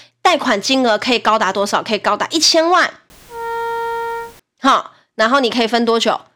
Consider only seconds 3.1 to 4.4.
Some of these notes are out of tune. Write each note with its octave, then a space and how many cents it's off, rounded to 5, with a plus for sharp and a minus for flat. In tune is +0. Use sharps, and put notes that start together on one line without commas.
A#4 -10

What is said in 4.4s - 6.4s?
哈，然后你可以分多久？